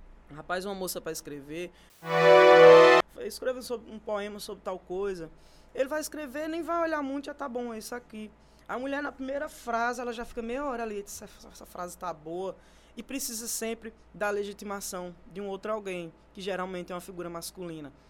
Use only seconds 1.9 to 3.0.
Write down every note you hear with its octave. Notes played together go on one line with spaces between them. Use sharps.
E3 F#4 B4 D5
D#5 E5 A5 C6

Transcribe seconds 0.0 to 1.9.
rapaz, uma moça para escrever,